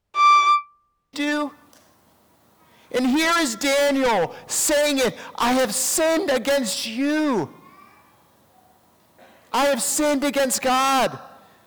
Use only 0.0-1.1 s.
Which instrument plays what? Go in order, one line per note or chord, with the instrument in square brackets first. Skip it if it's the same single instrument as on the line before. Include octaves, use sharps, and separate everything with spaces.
[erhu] D6